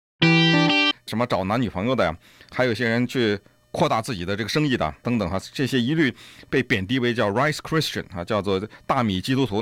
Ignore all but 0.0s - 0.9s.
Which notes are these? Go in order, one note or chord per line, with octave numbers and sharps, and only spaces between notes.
E3 G4
D4
G4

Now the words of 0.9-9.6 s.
什么找男女朋友的呀，还有些人去。扩大自己的这个生意的等等哈，这些一律 被贬低为叫 rice Christian 啊，叫做大米基督徒。